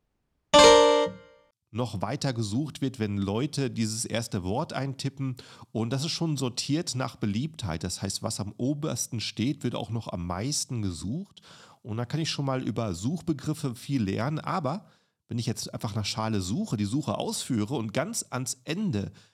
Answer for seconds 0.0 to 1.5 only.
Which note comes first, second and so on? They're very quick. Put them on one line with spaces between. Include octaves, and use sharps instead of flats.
D4 C5 A#4